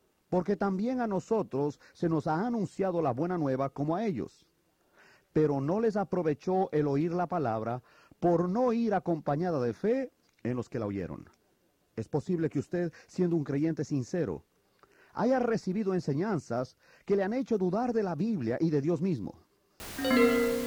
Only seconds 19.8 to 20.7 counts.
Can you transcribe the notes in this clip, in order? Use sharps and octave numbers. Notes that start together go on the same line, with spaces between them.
C#4
C5
B3
A#4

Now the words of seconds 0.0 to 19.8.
Porque también a nosotros se nos ha anunciado la buena nueva como a ellos pero no les aprovechó el oír la palabra por no ir acompañada de fe en los que la oyeron. Es posible que usted, siendo un creyente sincero, haya recibido enseñanzas que le han hecho dudar de la Biblia y de Dios mismo.